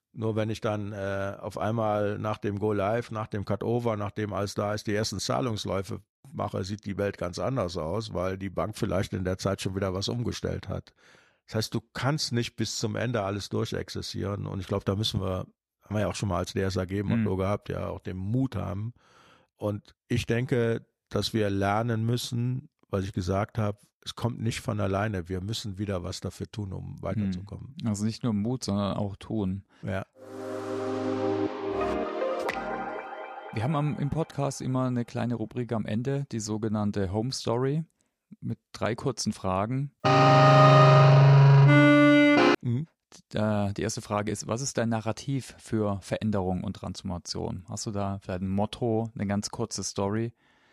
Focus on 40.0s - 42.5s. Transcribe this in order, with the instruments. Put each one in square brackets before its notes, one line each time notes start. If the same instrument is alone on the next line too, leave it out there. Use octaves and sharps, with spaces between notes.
[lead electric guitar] C#3 G4 [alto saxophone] D#5
[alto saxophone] D4
[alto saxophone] C4 [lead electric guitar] F4 G#4